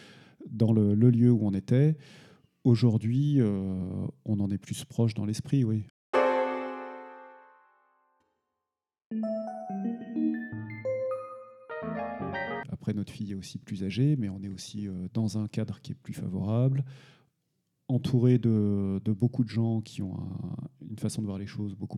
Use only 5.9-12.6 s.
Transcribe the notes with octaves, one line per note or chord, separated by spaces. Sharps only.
C4 F#4 G#4 A4 C5 D5
A3
E5
F#5
G3
A#3
A#3
D#4
A6
A2
C7
C5
D#6
A#4 D#5
E2 A3
D5 F5 G#5
C#2 F#2 G4
C#5 G5 A#5 G6 A#6 B6
A#3 G#4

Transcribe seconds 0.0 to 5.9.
dans le, le lieu où on était. Aujourd'hui, euh, on en est plus proche dans l'esprit, oui.